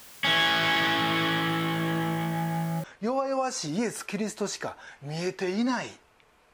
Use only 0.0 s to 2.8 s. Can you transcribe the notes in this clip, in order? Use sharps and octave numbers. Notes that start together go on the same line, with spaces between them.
E3 C#4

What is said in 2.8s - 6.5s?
弱々しいイエス・キリストしか見えていない